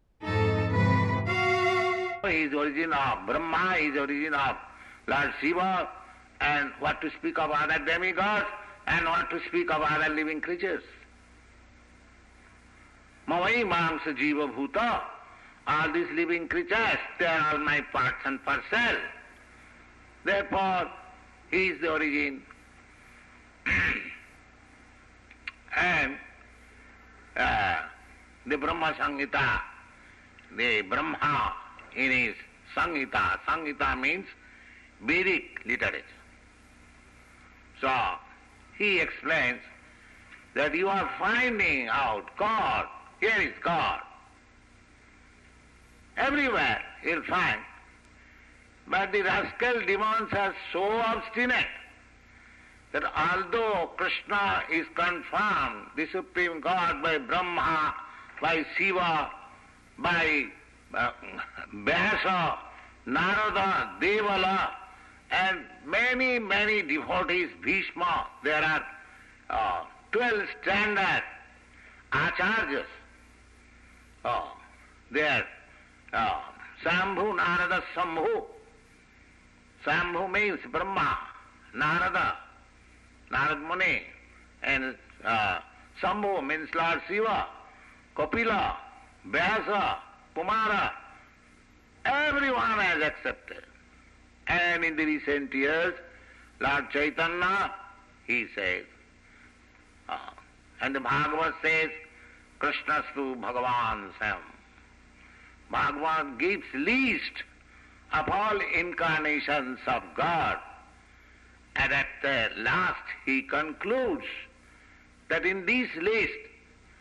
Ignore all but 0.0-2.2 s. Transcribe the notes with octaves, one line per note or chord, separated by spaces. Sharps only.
F2 G#2 D#4 A4
F2 G#2 C3 E3 B4
F#4 F5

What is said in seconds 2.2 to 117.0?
he is origin of Brahma, he is origin of Lord Shiva, and what to speak of other demigods, and what to speak of other living creatures. Mavai Mamsa Jiva Bhuta, all these living creatures, they are all my parts and parcel. Therefore, he is the origin. and uh, the Brahma Samhita, the Brahma in his Samhita, Samhita means Vedic literature. So, he explains that you are finding out God, here is God. Everywhere you'll find. But the rascal demons are so obstinate that although Krishna is confirmed, the Supreme God, by Brahma, by Shiva, by uh, Narada, Devala, and many, many devotees, Bhishma, there are uh, 12 standard acharyas. Oh, there, uh, Sambhu, Narada, Sambhu. Sambhu means Brahma, Narada, Narad Muni, and uh, Sambhu means Lord Shiva, Kapila, Vyasa, Kumara. Everyone has accepted. And in the recent years, Lord Chaitanya, he says, uh, and the Bhagavad says, Krishnastu Bhagavan Sam. Bhagavan gives least of all incarnations of God. And at the last he concludes that in this list